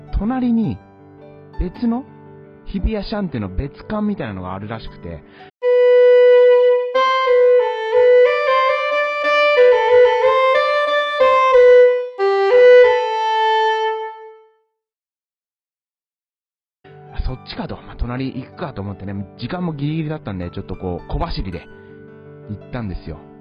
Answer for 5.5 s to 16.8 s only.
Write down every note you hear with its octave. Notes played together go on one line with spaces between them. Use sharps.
B4
C5
B4
A4
B4
D5
C5
D5
D5
D5
B4
A4
B4
A4
C5
D5
D5
C5
B4
G4
B4
A4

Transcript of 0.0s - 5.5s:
隣に、別の、日比谷シャンテの別館みたいなのがあるらしくて、